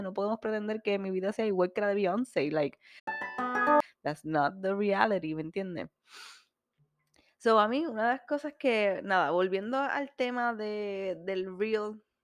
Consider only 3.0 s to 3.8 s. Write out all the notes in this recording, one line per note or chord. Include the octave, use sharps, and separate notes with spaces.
A5
B5
B3
G#4
D4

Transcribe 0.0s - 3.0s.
No podemos pretender que mi vida sea igual que la de Beyoncé, like,